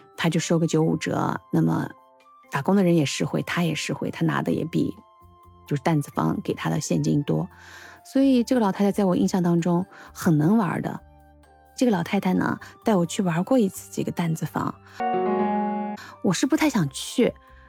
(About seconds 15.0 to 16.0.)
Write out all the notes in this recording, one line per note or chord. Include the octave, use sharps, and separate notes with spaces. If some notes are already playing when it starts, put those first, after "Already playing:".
Already playing: A#3 F#4 C#5 F#5
F#3
G#3
G#3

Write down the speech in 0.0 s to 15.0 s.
他就收个九五折。那么打工的人也实惠，他也实惠，他拿的也比。就是担子房给他的现金多，所以这个老太太在我印象当中很能玩的。这个老太太呢带我去玩过一次这个担子房，